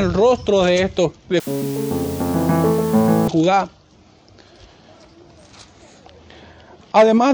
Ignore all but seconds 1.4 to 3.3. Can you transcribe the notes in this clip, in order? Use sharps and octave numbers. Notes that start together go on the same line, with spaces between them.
C#3
C#3
A3
F2
F2
F2
E3
E3
A3
A3
A2
E3